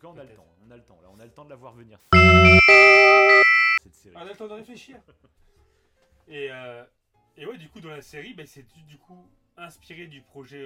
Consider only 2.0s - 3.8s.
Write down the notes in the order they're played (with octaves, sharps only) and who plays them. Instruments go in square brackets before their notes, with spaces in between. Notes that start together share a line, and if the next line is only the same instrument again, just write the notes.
[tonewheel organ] F2 F#3 E5 [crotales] E6 C7 E7
[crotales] D7
[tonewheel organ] G4 D#5 [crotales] B6 D7 E7
[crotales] B6